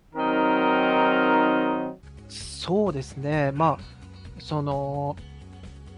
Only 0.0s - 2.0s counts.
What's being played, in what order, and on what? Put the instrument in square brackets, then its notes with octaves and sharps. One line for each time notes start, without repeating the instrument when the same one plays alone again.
[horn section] D#3 F#3 C4 D#4 A#4